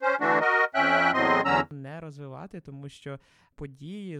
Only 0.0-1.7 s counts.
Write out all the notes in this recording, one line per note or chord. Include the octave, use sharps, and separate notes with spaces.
C#4 C5
D3 E3 A3 D4 F#4
F#4 A#4 D#5
F2 C#4 E5 G5 F#6
E2 A2 F#3 C4 D#5 C6
E2 D3 F#3 C#4 A#5 E6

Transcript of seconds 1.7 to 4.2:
не розвивати, тому що події,